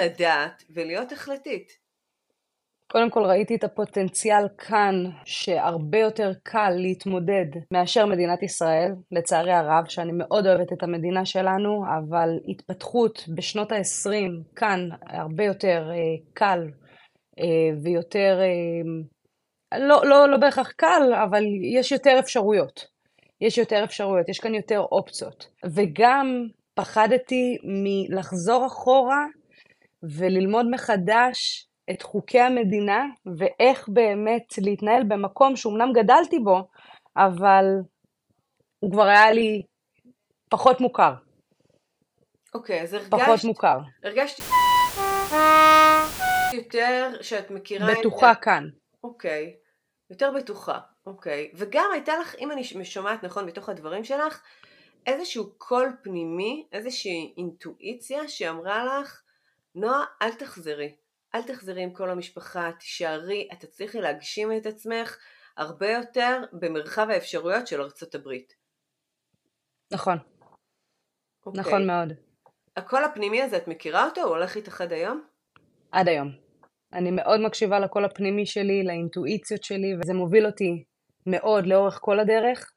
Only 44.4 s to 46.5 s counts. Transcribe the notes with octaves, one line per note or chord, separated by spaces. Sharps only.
B5
G4
D#4
F#5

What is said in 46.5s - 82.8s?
יותר שאת מכירה את... בטוחה כאן. אוקיי. יותר בטוחה, אוקיי. וגם הייתה לך, אם אני שומעת נכון מתוך הדברים שלך, איזשהו קול פנימי, איזושהי אינטואיציה שאמרה לך, נועה, אל תחזרי. אל תחזרי עם כל המשפחה, תישארי, את תצליחי להגשים את עצמך הרבה יותר במרחב האפשרויות של ארצות הברית. נכון. אוקיי. נכון מאוד. הקול הפנימי הזה, את מכירה אותו? הוא הולך איתך עד היום? עד היום. אני מאוד מקשיבה לקול הפנימי שלי, לאינטואיציות שלי, וזה מוביל אותי מאוד לאורך כל הדרך,